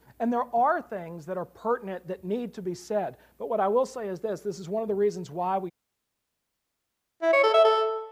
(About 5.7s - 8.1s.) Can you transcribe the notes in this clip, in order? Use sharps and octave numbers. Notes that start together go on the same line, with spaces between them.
E4
C#5
A4
E5
A4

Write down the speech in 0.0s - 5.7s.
And there are things that are pertinent that need to be said. But what I will say is this this is one of the reasons why we